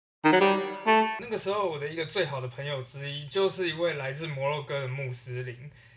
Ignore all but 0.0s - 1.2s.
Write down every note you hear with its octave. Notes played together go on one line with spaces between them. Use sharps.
D#3
F#3
G3
A3